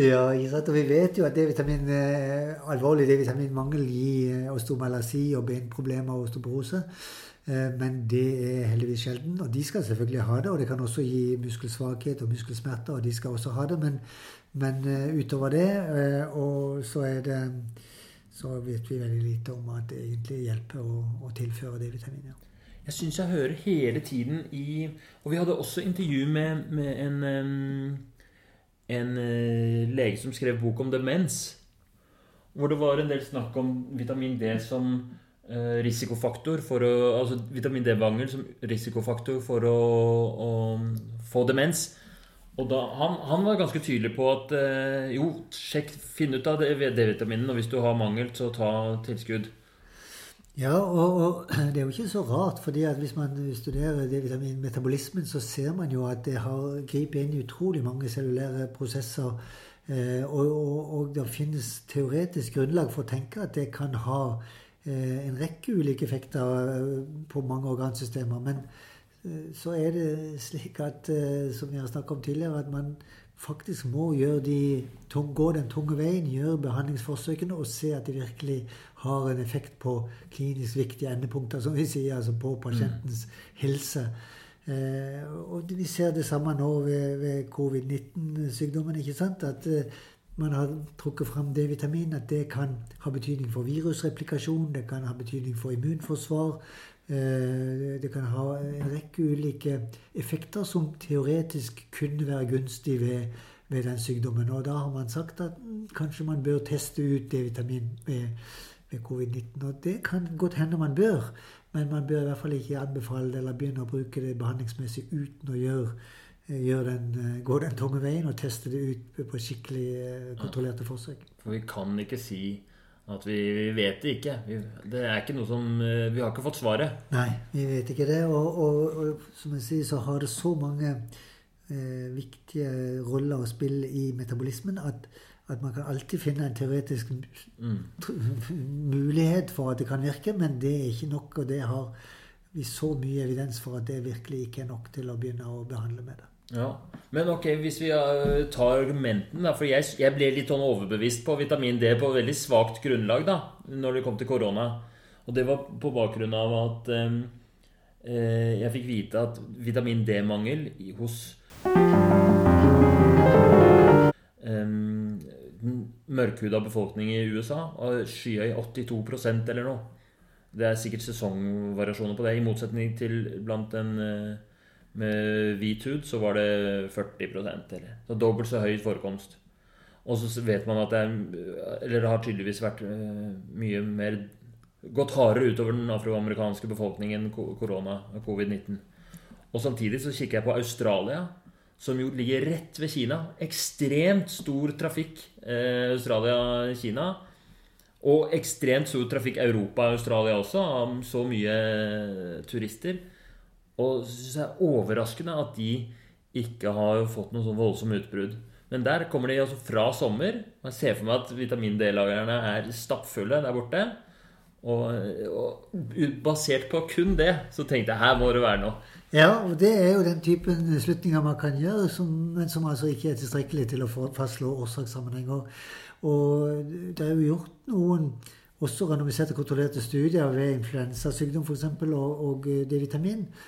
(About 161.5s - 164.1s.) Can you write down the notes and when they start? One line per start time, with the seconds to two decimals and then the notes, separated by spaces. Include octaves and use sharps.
161.65 F#4
161.75 F3 G4
161.93 G2
162.11 G2
162.29 G2
162.46 F2
162.63 C#3
162.81 C#3 G#4
162.99 E3 G4
163.17 D#3 G#4
163.26 C5
163.34 G2 A4
163.43 G#4
163.52 G2 F#4
163.61 F4
163.69 G2 F#4
163.79 G#4
163.88 D3 A#4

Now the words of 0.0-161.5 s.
Ja, og vi vet jo at D-vitamin, eh, alvorlig D-vitaminmangel gir osteomalasi og benproblemer og osteoporose. Eh, men det er heldigvis sjelden. Og de skal selvfølgelig ha det. Og det kan også gi muskelsvakhet og muskelsmerter, og de skal også ha det. Men, men utover det, og så er det så vet vi veldig lite om at det egentlig hjelper å, å tilføre D-vitaminer. Jeg syns jeg hører hele tiden i Og vi hadde også intervju med, med en, en lege som skrev bok om demens. Hvor det var en del snakk om vitamin D som risikofaktor for å Altså vitamin D-mangel som risikofaktor for å, å få demens. Og da, han, han, var ganske tydelig på at eh, jo, sjekk, finn ut av D-vitaminen, og hvis du har mangel, så ta tilskudd. Ja, og, og, det er jo ikke så rart, fordi at hvis man studerer D-vitaminmetabolismen, så ser man jo at det har gripet inn i utrolig mange cellulære prosesser. Eh, og, og, og, det finnes teoretisk grunnlag for å tenke at det kan ha eh, en rekke ulike effekter eh, på mange organsystemer. men Eh, så er det slik at, eh, som vi har snakket om tidligere, at man faktisk må de, gå den tunge veien, gjøre behandlingsforsøkene og se at de virkelig har en effekt på klinisk viktige endepunkter, som vi sier, altså på pasientens mm. helse. Eh, og vi ser det samme nå ved, ved covid-19-sykdommen. ikke sant? At eh, man har trukket fram D-vitamin, at det kan ha betydning for virusreplikasjon, det kan ha betydning for immunforsvar, Eh, det kan ha en rekke ulike effekter som teoretisk kunne være gunstig ved, ved den sykdommen. Og da har man sagt at kanskje man bør teste ut D-vitamin ved, ved covid-19. Og det kan godt hende man bør, men man bør i hvert fall ikke anbefale det eller begynne å bruke det behandlingsmessig uten å gjøre, eh, den, eh, gå den tunge veien og teste det ut på skikkelig kontrollerte forsøk. For vi kan ikke si at vi, vi, vet det ikke. Vi, det er ikke noe som eh, Vi har ikke fått svaret. Nei, vi vet ikke det. Og, og, og som jeg sier, så har det så mange eh, viktige roller å spille i metabolismen at, at, man kan alltid finne en teoretisk mm. mulighet for at det kan virke, men det er ikke nok. Og det har vi så mye evidens for at det virkelig ikke er nok til å begynne å behandle med det. Ja, Men ok, hvis vi uh, tar argumenten da, For jeg, jeg, ble litt sånn overbevist på vitamin D på veldig svakt grunnlag da når det kom til korona. Og det var på bakgrunn av at um, jeg fikk vite at vitamin D-mangel hos